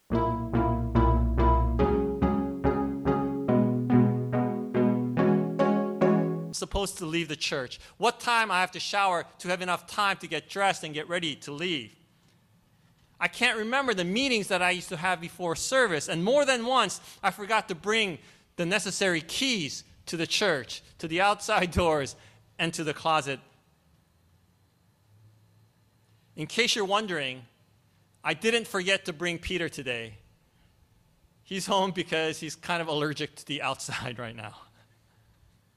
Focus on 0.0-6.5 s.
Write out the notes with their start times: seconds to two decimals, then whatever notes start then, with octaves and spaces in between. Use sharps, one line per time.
0.10 B1 A#2 A#3 E4
0.53 B1 A#2 A#3 E4
0.95 B1 A#2 A#3 E4
1.38 B1 A#2 A#3 E4
1.79 C#2 C#3 F#3 C#4 G#4
2.22 C#2 C#3 F#3 C#4 G#4
2.64 C#2 C#3 F#3 C#4 G#4
3.05 C#2 C#3 F#3 C#4 G#4
3.48 B2 G#3 B3
3.90 B2 G#3 B3
4.33 B2 G#3 B3
4.74 B2 G#3 B3
5.17 E3 G#3 C#4 F#4 C#5
5.59 E3 G#3 C#4 F#4 C#5
6.01 E3 G#3 C#4 F#4 C#5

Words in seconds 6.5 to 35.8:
supposed to leave the church, what time I have to shower to have enough time to get dressed and get ready to leave. I can't remember the meetings that I used to have before service. And more than once, I forgot to bring the necessary keys to the church, to the outside doors, and to the closet. In case you're wondering, I didn't forget to bring Peter today. He's home because he's kind of allergic to the outside right now.